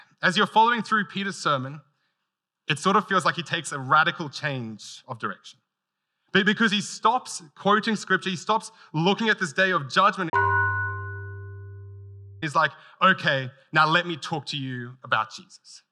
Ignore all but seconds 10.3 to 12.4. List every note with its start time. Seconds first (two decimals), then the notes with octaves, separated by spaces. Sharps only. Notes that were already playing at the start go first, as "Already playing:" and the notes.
10.33 G2 C6 F#6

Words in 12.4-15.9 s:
He's like, okay, now let me talk to you about Jesus.